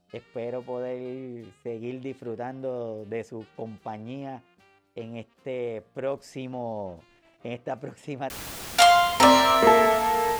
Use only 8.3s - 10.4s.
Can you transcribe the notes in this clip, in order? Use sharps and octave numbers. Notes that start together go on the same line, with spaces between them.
F5 A#5 C6
C4 A#4 D5 E5
A#3 A4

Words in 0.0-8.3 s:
Espero poder seguir disfrutando de su compañía en este próximo en esta próxima